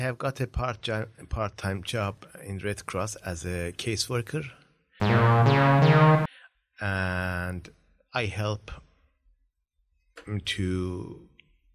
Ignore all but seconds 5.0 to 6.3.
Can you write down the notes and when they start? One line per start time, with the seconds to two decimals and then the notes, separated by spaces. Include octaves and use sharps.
5.01 G#2
5.09 A#2
5.46 C#3
5.82 D#3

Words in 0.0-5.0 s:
have got a part jo- part-time job in Red Cross as a caseworker,